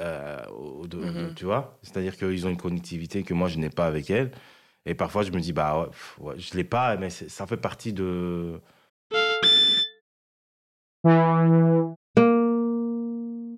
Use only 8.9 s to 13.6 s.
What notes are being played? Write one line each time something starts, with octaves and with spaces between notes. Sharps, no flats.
A4 F5
A6
E3
A#3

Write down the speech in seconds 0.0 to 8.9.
euh, mhm. tu vois. C'est-à-dire qu'ils ont une cognitivité que moi je n'ai pas avec elle. Et parfois je me dis, bah, ouais, je l'ai pas, mais ça fait partie de,